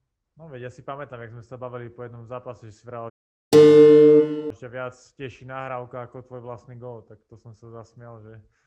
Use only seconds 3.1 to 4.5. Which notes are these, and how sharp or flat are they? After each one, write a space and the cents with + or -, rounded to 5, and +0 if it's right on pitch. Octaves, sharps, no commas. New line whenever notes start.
D3 +45 D4 +0